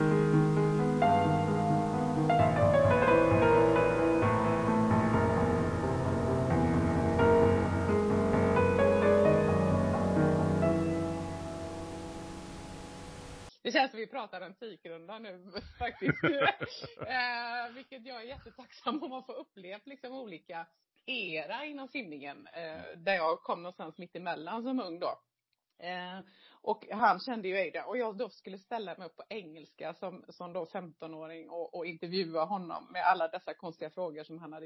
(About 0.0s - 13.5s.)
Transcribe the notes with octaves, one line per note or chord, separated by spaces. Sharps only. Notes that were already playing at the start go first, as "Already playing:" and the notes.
Already playing: D#3 G#3
G#3
D#3
G#3
B3
G2 F5
D#3
G#3
D#3
B3
D#3
F5
A#1 E5
D5
A#1
C#5
A#1
B4
C5
E3 B4
A#1
A#4
E3
E3 B4
E3
A2
E3
A3
A#1
F#1 A#4
E2
F#1
C3
F#1
C3
E2
F#1
F#1
F#1 A#4
F#1
F#1
G#3
F#1
F#1
F#1 B4
G#3 C#5
G#3 D5
D#3 D#5
F#2
F#1
F#2
D#3
F#2
E3 E5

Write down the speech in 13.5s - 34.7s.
Det känns som vi pratar antikrunda nu faktiskt. eh, vilket jag är jättetacksam om att få upplevt liksom olika era inom simningen. Eh, där jag kom någonstans mitt emellan som ung då. Eh, och han kände ju Ada och jag då skulle ställa mig upp på engelska som, som då 15-åring och, och intervjua honom med alla dessa konstiga frågor som han hade